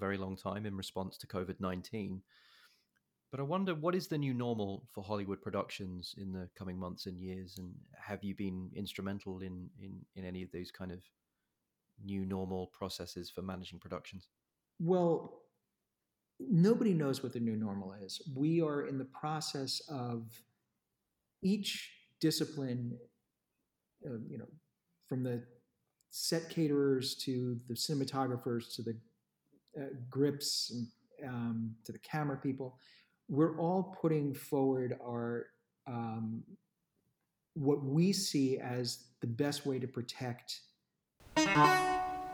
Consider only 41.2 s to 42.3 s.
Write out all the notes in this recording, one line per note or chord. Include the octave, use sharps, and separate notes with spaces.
D#4
G3
D3
F#4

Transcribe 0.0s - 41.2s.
very long time in response to COVID 19. But I wonder what is the new normal for Hollywood productions in the coming months and years? And have you been instrumental in, in, in any of those kind of new normal processes for managing productions? Well, nobody knows what the new normal is. We are in the process of each discipline, uh, you know, from the set caterers to the cinematographers to the uh, grips and, um, to the camera people, we're all putting forward our um, what we see as the best way to protect